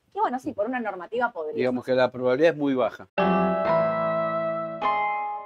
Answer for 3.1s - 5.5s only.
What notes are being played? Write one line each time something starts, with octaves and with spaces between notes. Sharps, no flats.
F2 F#3 G3 D5 E5 G#5 D6
A2 E3 C5 A#5 B5
G#4 D#5 A5 C6 C#6